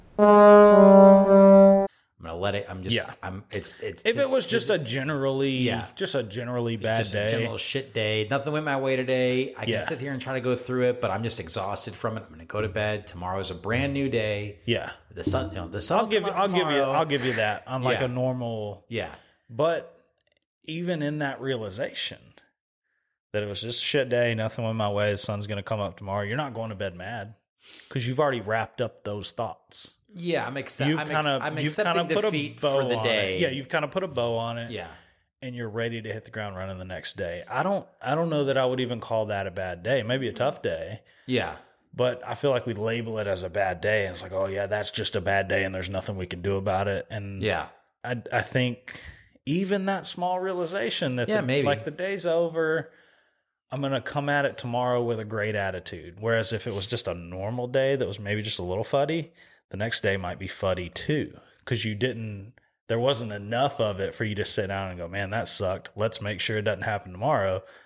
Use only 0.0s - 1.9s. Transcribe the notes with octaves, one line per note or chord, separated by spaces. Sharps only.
G#3
G3
G3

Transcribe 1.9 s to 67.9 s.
I'm gonna let it. I'm just. Yeah. I'm. It's. It's. if it was just a generally, Yeah. just a generally bad just day, a general shit day. Nothing went my way today. I can sit here and try to go through it, but I'm just exhausted from it. I'm going to go to bed. Tomorrow's a brand new day. yeah, The sun, you know, the sun. I'll give you, I'll give you, I'll give you that on like Yeah. a normal Yeah, But even in that realization that it was just a shit day, nothing went my way, the sun's going to come up tomorrow, you're not going to bed mad because you've already wrapped up those thoughts. Yeah. I'm accepting. You've I'm, kind ex- of, I'm you've accepting kind of defeat bow for the day. It. Yeah, you've kind of put a bow on it, yeah. and you're ready to hit the ground running the next day. I don't, I don't know that I would even call that a bad day. Maybe a tough day, Yeah. but I feel like we label it as a bad day, and it's like, oh yeah, that's just a bad day, and there's nothing we can do about it. And Yeah. I, I think even that small realization that Yeah, the, maybe. like the day's over, I'm going to come at it tomorrow with a great attitude. Whereas if it was just a normal day that was maybe just a little fuddy, the next day might be fuddy too. Cause you didn't, there wasn't enough of it for you to sit down and go, man, that sucked. Let's make sure it doesn't happen tomorrow.